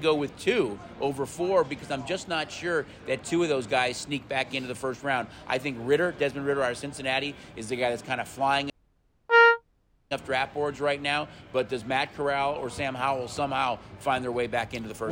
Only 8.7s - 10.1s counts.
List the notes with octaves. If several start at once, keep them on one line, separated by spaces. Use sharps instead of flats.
A#4